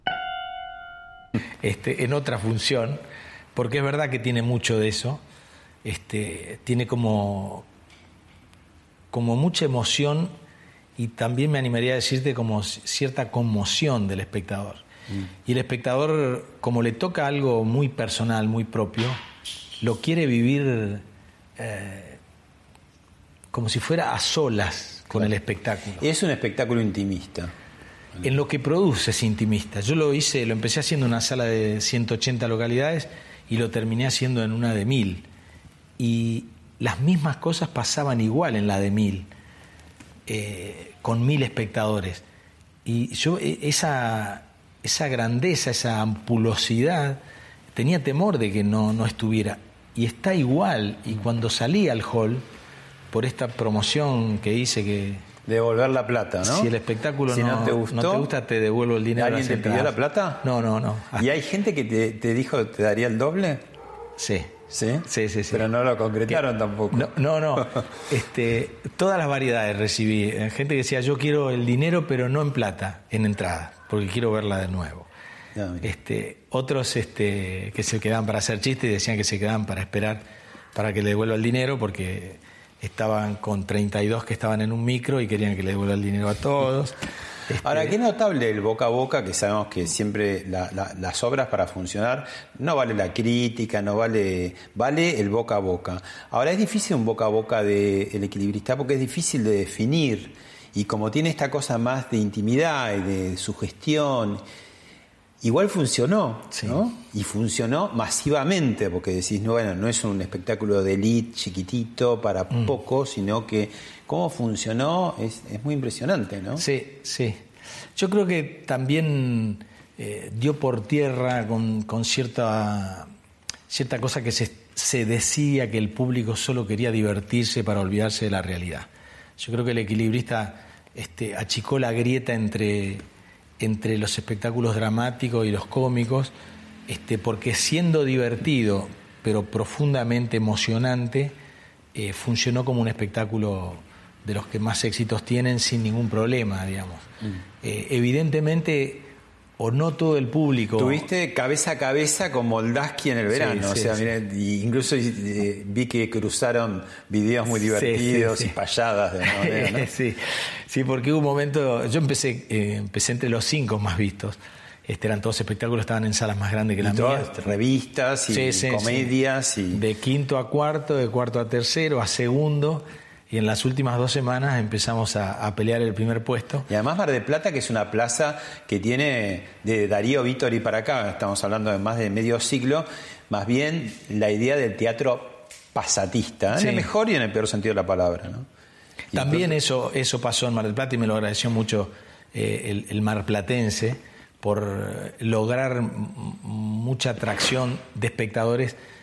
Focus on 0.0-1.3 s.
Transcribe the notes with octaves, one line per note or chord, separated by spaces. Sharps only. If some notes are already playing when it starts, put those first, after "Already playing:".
F5 F#5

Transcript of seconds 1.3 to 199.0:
este, en otra función, porque es verdad que tiene mucho de eso, este, tiene como, como mucha emoción y también me animaría a decirte como cierta conmoción del espectador. Y el espectador, como le toca algo muy personal, muy propio, lo quiere vivir eh, como si fuera a solas con el espectáculo. Es un espectáculo intimista. En lo que produce es intimista. Yo lo hice, lo empecé haciendo en una sala de 180 localidades y lo terminé haciendo en una de mil. Y las mismas cosas pasaban igual en la de mil, eh, con mil espectadores. Y yo e- esa, esa grandeza, esa ampulosidad, tenía temor de que no, no estuviera. Y está igual. Y cuando salí al hall, por esta promoción que hice que Devolver la plata, ¿no? si el espectáculo Si no, no te gustó, no te gusta, te devuelvo el dinero. ¿Alguien te pidió la plata? No, no, no. ¿Y hay gente que te, te dijo te daría el doble? Sí. ¿Sí? Sí, sí, sí. Pero no lo concretaron tampoco. No, no, no. Este, todas las variedades recibí. Eh, Gente que decía, yo quiero el dinero, pero no en plata, en entrada, porque quiero verla de nuevo. Este, otros este, que se quedaban para hacer chistes y decían que se quedaban para esperar para que le devuelva el dinero porque estaban con 32 que estaban en un micro y querían que le devuelva el dinero a todos. Este, Ahora, qué notable el boca a boca, que sabemos que siempre la- la- las obras para funcionar no vale la crítica, no vale, vale el boca a boca. Ahora es difícil un boca a boca del equilibrista porque es difícil de definir y como tiene esta cosa más de intimidad y de sugestión, igual funcionó, Sí. ¿no? Y funcionó masivamente porque decís, no, bueno, no es un espectáculo de elite chiquitito para Mm. pocos, sino que cómo funcionó es, es muy impresionante, ¿no? Sí, sí. Yo creo que también eh, dio por tierra con, con cierta, cierta cosa que se, se decía que el público solo quería divertirse para olvidarse de la realidad. Yo creo que el equilibrista este, achicó la grieta entre, entre los espectáculos dramáticos y los cómicos, este, porque siendo divertido, pero profundamente emocionante, eh, funcionó como un espectáculo de los que más éxitos tienen sin ningún problema, digamos. Eh, evidentemente, o no todo el público... Tuviste cabeza a cabeza con Moldaski en el verano, sí, o sea, sí. mirá, incluso eh, vi que cruzaron videos muy divertidos y payadas de alguna manera, ¿no? sí, sí, porque hubo un momento, yo empecé, eh, empecé entre los cinco más vistos, Este, eran todos espectáculos, estaban en salas más grandes que las mías. revistas y comedias. Y... De quinto a cuarto, de cuarto a tercero, a segundo. Y en las últimas dos semanas empezamos a, pelear el primer puesto. Y además Mar de Plata, que es una plaza que tiene de Darío Vittori para acá, estamos hablando de más de medio siglo, más bien la idea del teatro pasatista, en el mejor y en el peor sentido de la palabra. ¿no? También eso, eso pasó en Mar del Plata y me lo agradeció mucho eh, el, el marplatense por lograr mucha atracción de espectadores